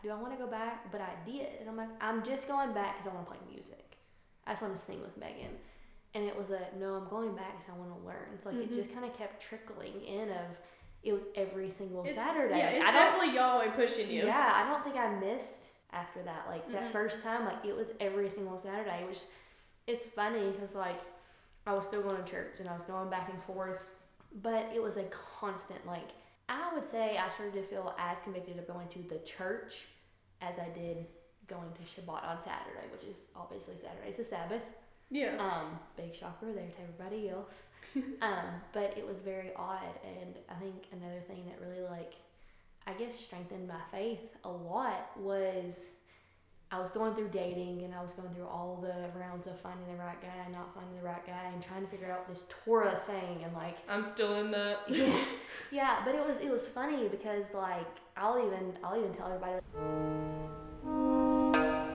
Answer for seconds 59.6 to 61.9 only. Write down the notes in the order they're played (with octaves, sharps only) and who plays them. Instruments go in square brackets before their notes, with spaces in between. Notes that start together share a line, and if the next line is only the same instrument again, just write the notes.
[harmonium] D#3 A4
[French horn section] C4 [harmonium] D#4
[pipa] D#3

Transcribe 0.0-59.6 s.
Do I want to go back? But I did, and I'm like, I'm just going back because I want to play music. I just want to sing with Megan. And it was a no, I'm going back because I want to learn. So like Mhm. it just kind of kept trickling in of it was every single It's- Saturday. Yeah, it's I don't definitely Yahweh pushing you. yeah, I don't think I missed after that. Like Mhm. that first time, like it was every single Saturday, which is funny because like I was still going to church and I was going back and forth, but it was a constant like I would say I started to feel as convicted of going to the church as I did going to Shabbat on Saturday, which is obviously Saturday's a Sabbath. Yeah. Um, big shocker there to everybody else. um, but it was very odd, and I think another thing that really like, I guess, strengthened my faith a lot was I was going through dating and I was going through all the rounds of finding the right guy, not finding the right guy, and trying to figure out this Torah thing and like I'm still in that. yeah, yeah, but it was it was funny because like I'll even I'll even tell everybody